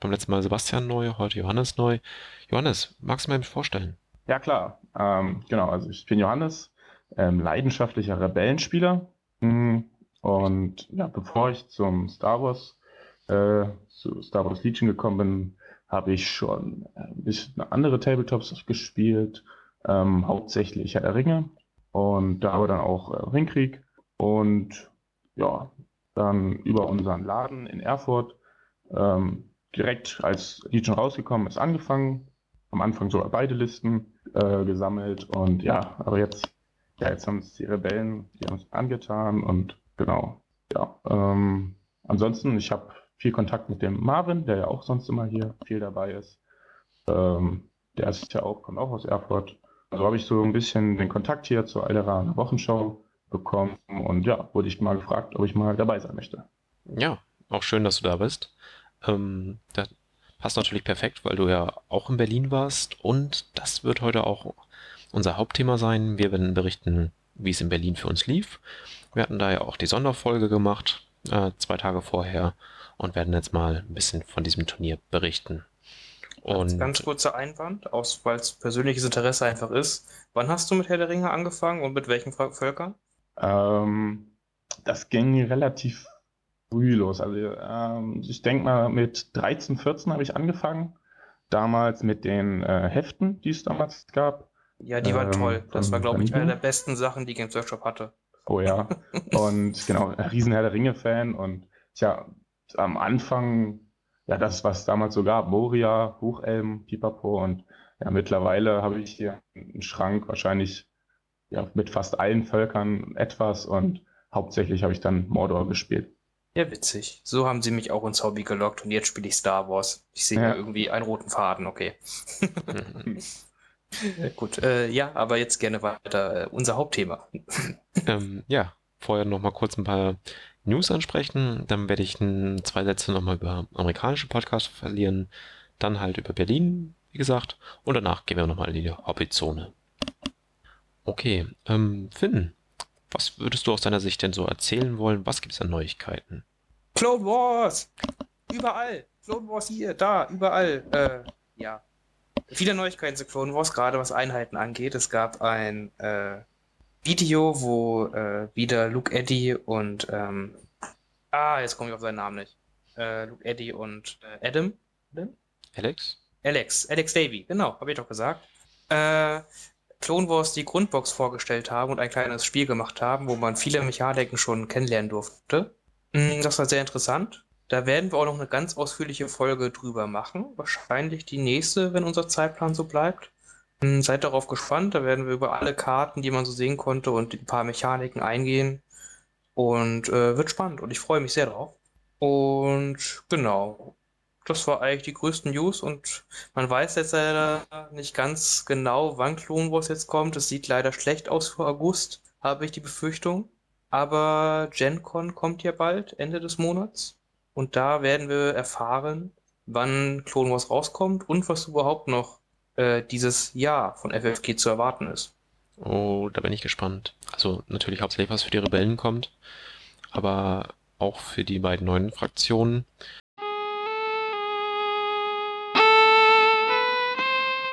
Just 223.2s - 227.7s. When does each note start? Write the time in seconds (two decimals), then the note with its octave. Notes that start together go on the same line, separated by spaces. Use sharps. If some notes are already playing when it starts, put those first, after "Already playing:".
223.39 G#4
223.86 A4
224.33 G#4
225.74 A4
226.68 B4
227.16 C5